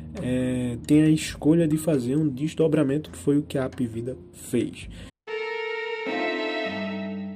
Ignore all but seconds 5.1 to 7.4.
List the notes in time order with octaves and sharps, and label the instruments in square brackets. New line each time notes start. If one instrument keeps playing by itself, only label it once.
[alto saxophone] A4 [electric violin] A#4
[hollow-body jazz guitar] C4 D4 F4 [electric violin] D#4 E5
[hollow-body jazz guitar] G2